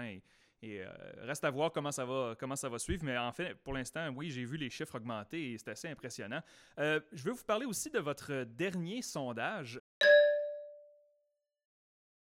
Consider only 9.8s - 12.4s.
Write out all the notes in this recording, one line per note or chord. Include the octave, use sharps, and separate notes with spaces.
D5 G#6